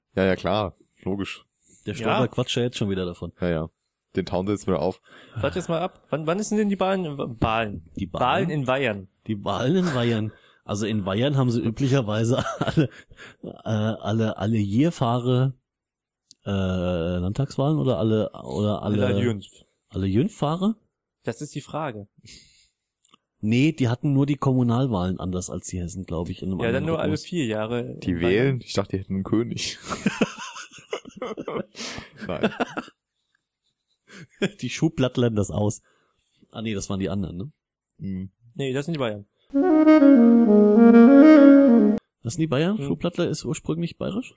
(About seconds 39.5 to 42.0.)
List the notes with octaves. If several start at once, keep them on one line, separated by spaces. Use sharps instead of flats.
C#4
F#4
D#4
D#4
C#4
A#3
G#3
A#3
A#3
C#4
D#4
C#4
A#3
G#3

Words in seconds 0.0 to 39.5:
Ja, ja, klar, logisch. Der Ja. Stober quatscht ja jetzt schon wieder davon. Ja, ja. Den tauen sie jetzt wieder auf. Warte jetzt mal ab. Wann, wann ist denn die Wahlen? Wahlen. Die Wahlen Wahlen? in Bayern. Die Wahlen in Bayern. Also in Bayern haben sie üblicherweise alle, äh, alle, alle Jefahre, äh, Landtagswahlen oder alle, oder alle, Alle Jünf. alle Jünfahre? Das ist die Frage. Nee, die hatten nur die Kommunalwahlen anders als die Hessen, glaube ich. In einem Ja, dann nur alle vier Jahre. Die wählen? Ich dachte, die hätten einen König. Nein. Die Schublattlern das aus. Ah nee, das waren die anderen, ne? Hm, Nee, das sind die Bayern.